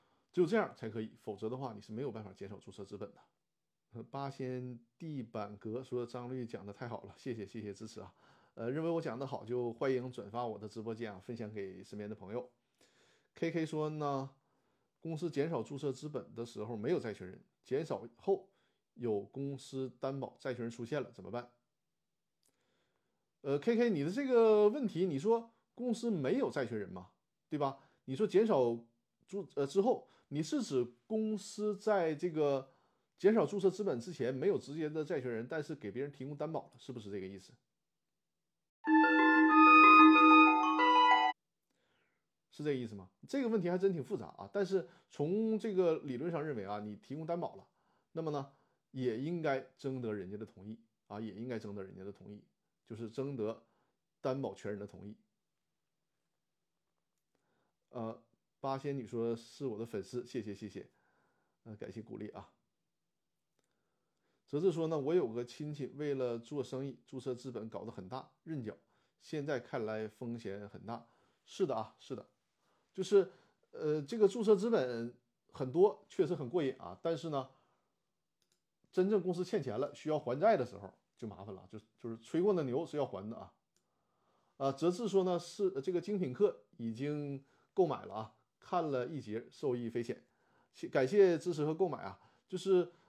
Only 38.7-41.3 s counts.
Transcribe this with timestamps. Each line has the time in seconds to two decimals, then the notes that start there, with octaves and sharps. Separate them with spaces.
38.87 D#4 A5
39.03 B4
39.19 F#4
39.36 D#4
39.51 D#4 D#6
39.67 B4
39.83 F#4
39.99 D#4
40.15 B4 D#6
40.31 A5
40.47 F#5
40.63 C#6
40.79 B4 B5
40.95 A5
41.11 F#5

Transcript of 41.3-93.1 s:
是这个意思吗？这个问题还真挺复杂啊。但是从这个理论上认为啊，你提供担保了，那么呢也应该征得人家的同意啊，也应该征得人家的同意，就是征得担保权人的同意。呃，八仙女说是我的粉丝，谢谢谢谢，呃，感谢鼓励啊。则是说呢，我有个亲戚为了做生意，注册资本搞得很大，认缴。现在看来风险很大。是的啊，是的，就是呃，这个注册资本很多，确实很过瘾啊。但是呢，真正公司欠钱了，需要还债的时候就麻烦了，就就是吹过的牛是要还的啊。啊，哲志说呢，是这个精品课已经购买了啊，看了一节，受益匪浅。感谢支持和购买啊，就是。